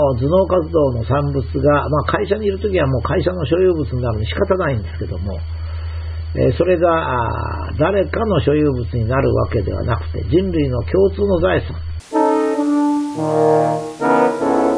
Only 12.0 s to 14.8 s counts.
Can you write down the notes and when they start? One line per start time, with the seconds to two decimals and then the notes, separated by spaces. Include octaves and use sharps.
12.13 C#4 D#4 A4
12.56 D4
13.17 A#2 D#3
14.01 C#3 E3 B3 C#4 D#4 A#4
14.39 C#2 G#2 B3 C#4 E4 A4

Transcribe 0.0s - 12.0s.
頭脳活動の産物が、まあ、会社にいるときはもう会社の所有物になるのに仕方ないんですけども、えー、それが誰かの所有物になるわけではなくて、人類の共通の財産